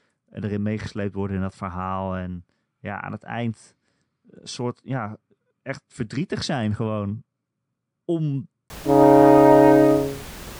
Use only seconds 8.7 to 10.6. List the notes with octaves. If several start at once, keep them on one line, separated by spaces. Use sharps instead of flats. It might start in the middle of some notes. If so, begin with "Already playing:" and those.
C#3 D#4